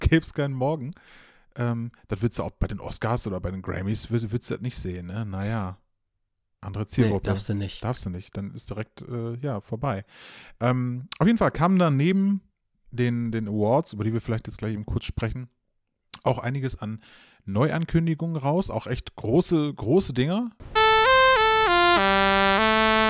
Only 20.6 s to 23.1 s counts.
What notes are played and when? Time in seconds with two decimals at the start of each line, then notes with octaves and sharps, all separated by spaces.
20.76 A4
21.06 C5
21.36 A4
21.67 F4
21.98 G3
22.58 A3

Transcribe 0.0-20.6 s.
gäbe es keinen Morgen. Ähm, das würdest du auch bei den Oscars oder bei den Grammys, würdest, würdest du das nicht sehen, ne? Naja, andere Nee, Zielgruppe. darfst du nicht. Darfst du nicht, dann ist direkt, äh, ja, vorbei. Ähm, auf jeden Fall kamen dann neben den, den Awards, über die wir vielleicht jetzt gleich eben kurz sprechen, auch einiges an Neuankündigungen raus, auch echt große, große Dinger.